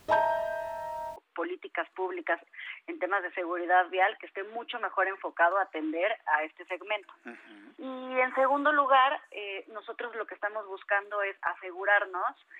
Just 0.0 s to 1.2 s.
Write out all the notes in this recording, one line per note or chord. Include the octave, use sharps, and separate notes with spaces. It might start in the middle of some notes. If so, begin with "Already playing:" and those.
D#5 E5 A5 A#5 G6